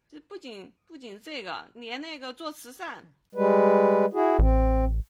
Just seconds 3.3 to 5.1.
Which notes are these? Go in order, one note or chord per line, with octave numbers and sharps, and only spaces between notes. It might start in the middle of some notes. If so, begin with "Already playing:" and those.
G3 G#3 B4
E4 F#4 G#4
A1 C4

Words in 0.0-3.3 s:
这不仅不仅这个，连那个做慈善